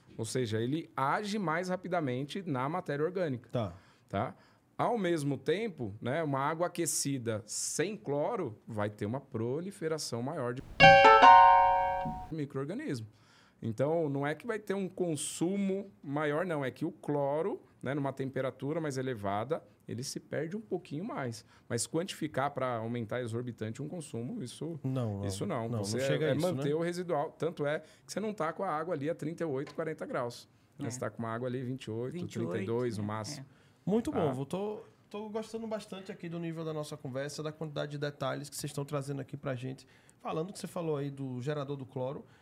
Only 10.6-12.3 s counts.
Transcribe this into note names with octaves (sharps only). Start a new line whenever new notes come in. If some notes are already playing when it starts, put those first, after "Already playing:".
C#5 G5
A4
F#5 A#5 C6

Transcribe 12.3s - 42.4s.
micro-organismos. Então, não é que vai ter um consumo maior, não. É que o cloro, né, numa temperatura mais elevada, ele se perde um pouquinho mais. Mas quantificar para aumentar exorbitante um consumo, isso Não, não. Isso não. Não, não você chega é, a é isso, manter né? o residual. Tanto é que você não está com a água ali a 38, 40 graus. É. Você está com uma água ali 28, 28, 32 no né? máximo. Muito bom. Ah. Vou tô, tô gostando bastante aqui do nível da nossa conversa, da quantidade de detalhes que vocês estão trazendo aqui pra gente. Falando que você falou aí do gerador do cloro.